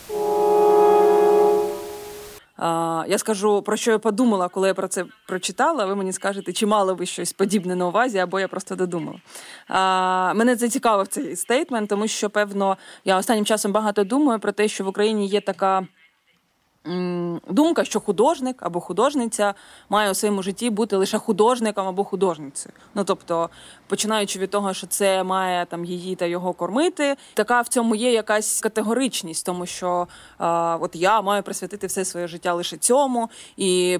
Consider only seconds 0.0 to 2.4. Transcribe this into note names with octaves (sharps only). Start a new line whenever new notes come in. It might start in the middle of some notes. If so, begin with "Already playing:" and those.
E3 F#3 G3 F4 G#4